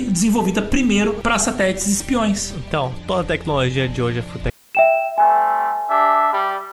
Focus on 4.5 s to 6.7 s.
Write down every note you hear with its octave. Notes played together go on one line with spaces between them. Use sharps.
E5 G5 E7
G3 A3 C4 G#5
D4 G4 E5
G3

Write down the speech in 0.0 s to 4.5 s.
desenvolvida primeiro para satélites espiões. Então, toda a tecnologia de hoje é fruta